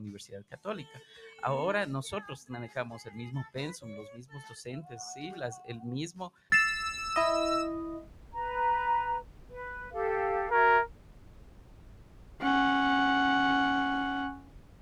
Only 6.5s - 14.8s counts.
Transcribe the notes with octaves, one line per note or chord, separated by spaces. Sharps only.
E6 A6 C7 E7
E4 D#5
B4 A#5
B4
G4 A4 F5
F#4 A#4 E5 G#6
C#4 F#5